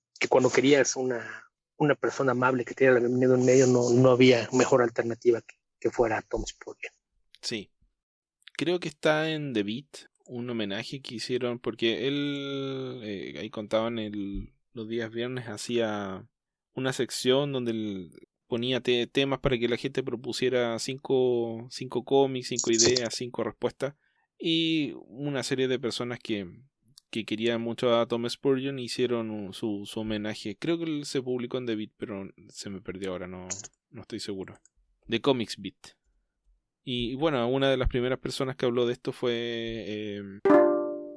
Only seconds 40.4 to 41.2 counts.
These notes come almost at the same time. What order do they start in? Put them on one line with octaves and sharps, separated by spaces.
G4 D4 F4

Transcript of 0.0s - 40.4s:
que cuando querías una, una persona amable que te diera bienvenido en medio, no, no había mejor alternativa que, que fuera Tom Spurgeon. Sí. Creo que está en The Beat, un homenaje que hicieron, porque él, eh, ahí contaban el, los días viernes, hacía una sección donde ponía temas para que la gente propusiera cinco, cinco cómics, cinco ideas, cinco respuestas y una serie de personas que, que querían mucho a Tom Spurgeon hicieron su, su, homenaje. Creo que se publicó en The Beat, pero se me perdió ahora, no, no estoy seguro. The Comics Beat. Y bueno, una de las primeras personas que habló de esto fue eh,